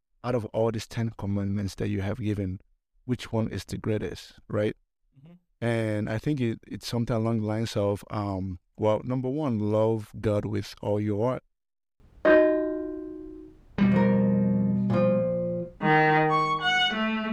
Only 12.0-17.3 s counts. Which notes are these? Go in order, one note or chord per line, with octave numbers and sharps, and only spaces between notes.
D#4 F4 F#4 D#5 G6
B2 G3
F2 A#4
A#2 F3
D#3
C#6
F#5
A3